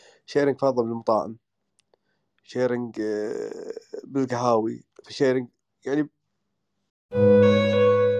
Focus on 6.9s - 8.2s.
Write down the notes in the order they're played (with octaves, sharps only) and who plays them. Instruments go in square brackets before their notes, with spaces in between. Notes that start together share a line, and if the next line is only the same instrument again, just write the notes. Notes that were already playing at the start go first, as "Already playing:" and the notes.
[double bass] G#2 [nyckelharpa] B4
[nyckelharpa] C#5
B4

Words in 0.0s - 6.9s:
sharing فاضل بالمطاعم sharing آه، بالقهاوي. في sharing يعني